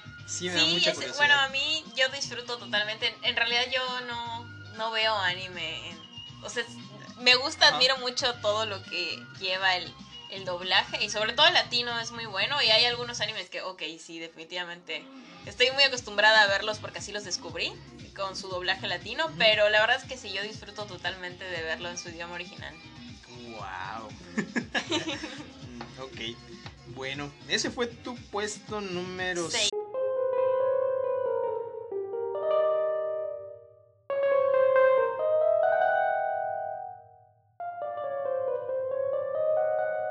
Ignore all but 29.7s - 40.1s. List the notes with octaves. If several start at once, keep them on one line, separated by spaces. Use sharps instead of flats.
G#4
C5
B4
B4
C5
C#5
C5
B4
A#4
A#4
A4
G4
A#4
D5
D#5
D5
C#5
C#5
C5
C5
C5
A#4
D#5
E5
F#5
G5
F#5
F5
D5
D5
C#5
C5
B4
C5
C#5
D5
D#5
F#5
F#5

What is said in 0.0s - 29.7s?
Sí me da Sí, mucha es- curiosidad. bueno, a mí yo disfruto totalmente. En, en realidad yo no, no veo anime. en- o sea, me gusta, Ajá. admiro mucho todo lo que lleva el, el doblaje y sobre todo el latino es muy bueno y hay algunos animes que, ok, sí, definitivamente estoy muy acostumbrada a verlos porque así los descubrí con su doblaje latino, pero la verdad es que sí, yo disfruto totalmente de verlo en su idioma original. Wow. Mm, ok. Bueno, ese fue tu puesto número Seis.